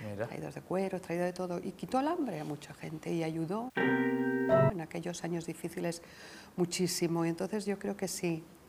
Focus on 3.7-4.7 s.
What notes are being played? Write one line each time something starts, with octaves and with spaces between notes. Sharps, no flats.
C3 B3 G4 A#4
F#2 A#2 C#3 E5 A#5 B5